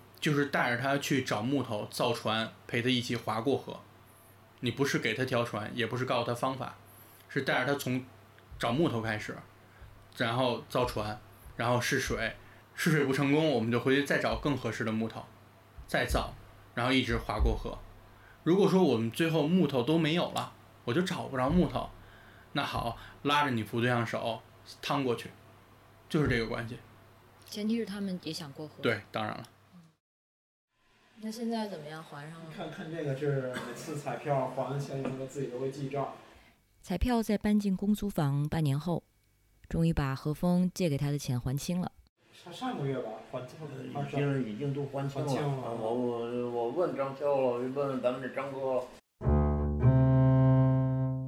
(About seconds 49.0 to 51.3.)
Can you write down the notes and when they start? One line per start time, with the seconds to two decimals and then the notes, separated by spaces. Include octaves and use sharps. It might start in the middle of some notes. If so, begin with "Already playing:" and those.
49.22 D2
49.80 C3